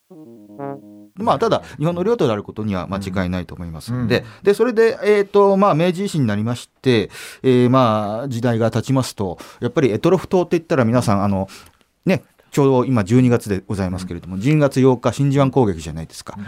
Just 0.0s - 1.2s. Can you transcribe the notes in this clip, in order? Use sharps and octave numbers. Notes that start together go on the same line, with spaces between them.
F#3
D#3
A#2
G#2
G#2
G#2 C#3
G#2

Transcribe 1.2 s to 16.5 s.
まあただ日本の領土であることには間違いないと思いますんで、でそれでえっ、ー、とまあ明治維新になりまして、えー、まあ時代が経ちますとやっぱりエトロフ島って言ったら皆さんあの ねちょうど今12月でございますけれども、12月8日、真珠湾攻撃じゃないですか。